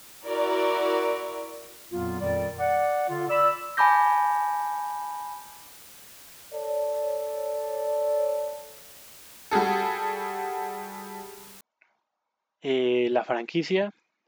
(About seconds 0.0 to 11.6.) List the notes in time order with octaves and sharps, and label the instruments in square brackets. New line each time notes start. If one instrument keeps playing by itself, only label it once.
[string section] E4 F#4 A#4 D5
[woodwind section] F2 A#2 F#3 B3 F4
F2 A#2 D#3 G3 D5
D5 F#5
D3 F4
D5 B5 E6
[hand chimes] G#5 A5 B5 D6 G6 A#6
[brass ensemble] A4 C#5 D5
[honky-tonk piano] G3 F#4 G#4 A4